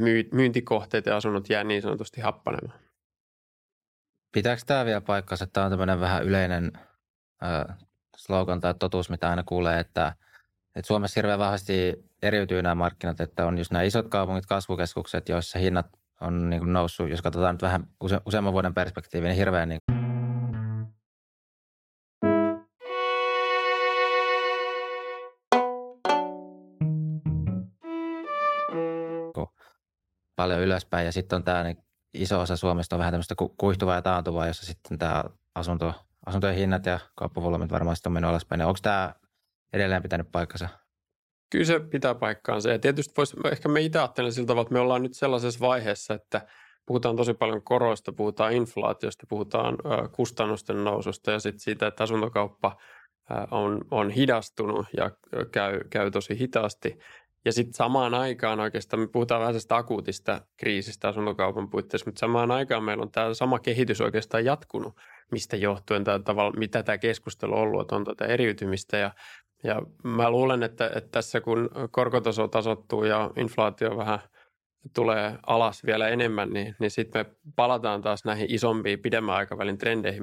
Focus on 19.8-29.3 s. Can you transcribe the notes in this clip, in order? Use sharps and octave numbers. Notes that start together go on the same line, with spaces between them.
B2 A#3
A2
G#2 E4
F#4 B4
B3
F#3 D4
D#3
E1 D#3
G#2 F#3
E4
D5
E3